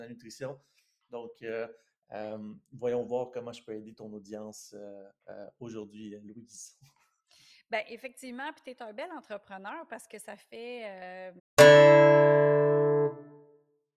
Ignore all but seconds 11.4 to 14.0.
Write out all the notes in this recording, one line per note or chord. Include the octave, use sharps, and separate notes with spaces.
D3 E4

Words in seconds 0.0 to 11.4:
la nutrition. Donc, voyons voir comment je peux aider ton audience aujourd'hui, Louise. Bien, effectivement, tu es un bel entrepreneur parce que ça fait